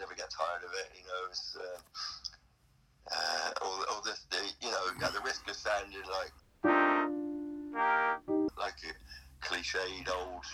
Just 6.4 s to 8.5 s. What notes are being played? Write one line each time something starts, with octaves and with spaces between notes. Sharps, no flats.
A3 C4 D4 D#4 F4 G4 A#4
A#3 D#4 G4 A#4
D#4 G4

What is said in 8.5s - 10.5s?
like a cliched old,